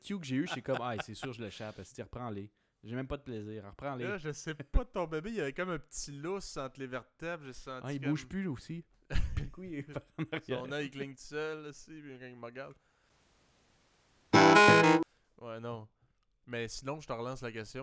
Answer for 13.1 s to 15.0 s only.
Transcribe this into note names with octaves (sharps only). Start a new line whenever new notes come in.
G2 E3 E4
G#3
E3
D#3